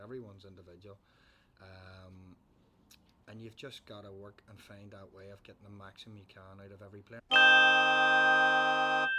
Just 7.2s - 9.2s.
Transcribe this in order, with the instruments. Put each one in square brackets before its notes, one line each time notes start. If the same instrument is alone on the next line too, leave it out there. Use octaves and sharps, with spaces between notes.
[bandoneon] D#3 C4 D#6 [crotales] G6 E7 G7